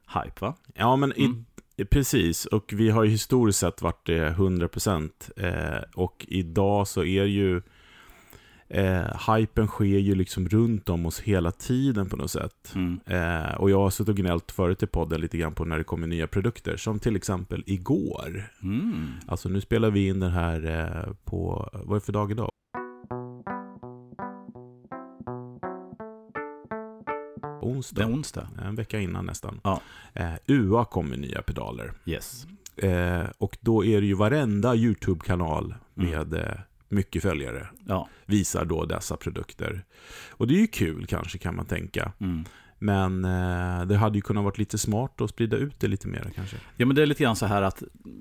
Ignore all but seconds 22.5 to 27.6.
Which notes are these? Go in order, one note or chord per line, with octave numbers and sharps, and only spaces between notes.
B3 F#4
B2
G3 B3
B2
G3 B3
B2
F#3 C4 E4
B2
F#3 C4 E4
A3
D4 A4 D5
A3
D4 A4 D5
D3